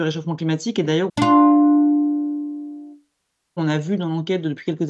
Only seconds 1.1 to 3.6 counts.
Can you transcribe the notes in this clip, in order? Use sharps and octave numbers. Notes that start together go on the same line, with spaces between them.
D4 F4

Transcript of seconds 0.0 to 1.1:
réchauffement climatique. Et d'ailleurs,